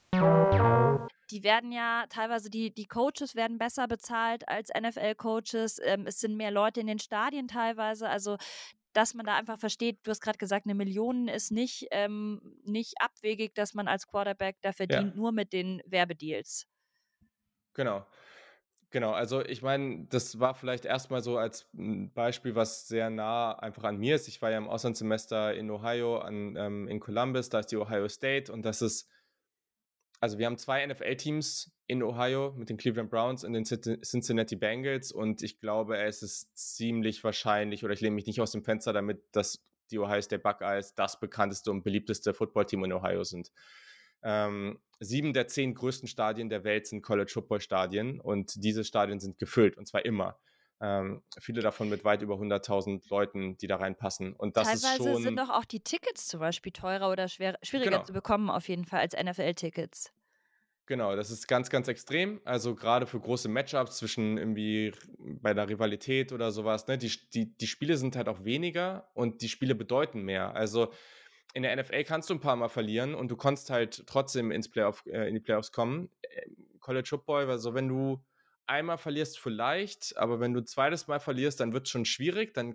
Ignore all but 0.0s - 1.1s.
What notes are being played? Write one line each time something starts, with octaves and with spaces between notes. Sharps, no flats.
F#3
E3 G3
G2
A#2 A#3
B2
C#3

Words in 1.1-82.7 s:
die werden ja teilweise, die, die Coaches werden besser bezahlt als NFL-Coaches. Ähm, es sind mehr Leute in den Stadien teilweise. Also dass man da einfach versteht, du hast gerade gesagt, eine Million ist nicht, ähm, nicht abwegig, dass man als Quarterback da verdient, ja. nur mit den Werbedeals. Genau. Genau, also ich meine, das war vielleicht erstmal so als Beispiel, was sehr nah einfach an mir ist. Ich war ja im Auslandssemester in Ohio, an, ähm, in Columbus, da ist die Ohio State und das ist also wir haben zwei NFL-Teams in Ohio mit den Cleveland Browns und den Cincinnati Bengals und ich glaube, es ist ziemlich wahrscheinlich, oder ich lehne mich nicht aus dem Fenster damit, dass die Ohio State Buckeyes das bekannteste und beliebteste Footballteam in Ohio sind. Ähm, sieben der zehn größten Stadien der Welt sind College Football Stadien und diese Stadien sind gefüllt und zwar immer. Ähm, viele davon mit weit über 100.000 Leuten, die da reinpassen. Und das Teilweise ist schon. sind doch auch die Tickets zum Beispiel teurer oder schwer, schwieriger genau. zu bekommen, auf jeden Fall, als NFL-Tickets. Genau, das ist ganz, ganz extrem. Also gerade für große Matchups zwischen irgendwie bei der Rivalität oder sowas, ne, die, die, die Spiele sind halt auch weniger und die Spiele bedeuten mehr. Also in der NFL kannst du ein paar Mal verlieren und du kannst halt trotzdem ins Playoff, äh, in die Playoffs kommen. Äh, College Football, also wenn du einmal verlierst vielleicht, aber wenn du zweites Mal verlierst, dann wird es schon schwierig, dann